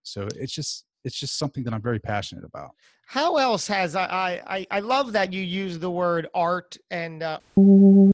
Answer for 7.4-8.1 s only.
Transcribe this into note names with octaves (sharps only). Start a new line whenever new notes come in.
G3